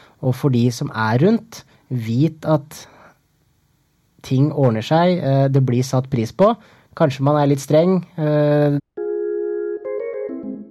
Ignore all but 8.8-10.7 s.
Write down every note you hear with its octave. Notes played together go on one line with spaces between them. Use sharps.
F4 G#4
G#4 C5
A#4 C#5
G#4 C5
C4 E4
G#3 C4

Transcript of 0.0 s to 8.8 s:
Og for de som er rundt, vit at ting ordner seg, eh, det blir satt pris på. Kanskje man er litt streng, eh,